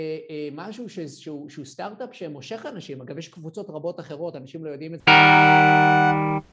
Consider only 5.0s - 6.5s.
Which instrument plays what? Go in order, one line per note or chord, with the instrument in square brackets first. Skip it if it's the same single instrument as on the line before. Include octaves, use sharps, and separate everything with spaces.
[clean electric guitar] D#3 G3 A#4 [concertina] F#5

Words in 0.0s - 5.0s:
משהו שהוא, שהוא סטארט-אפ שמושך אנשים, אגב יש קבוצות רבות אחרות, אנשים לא יודעים את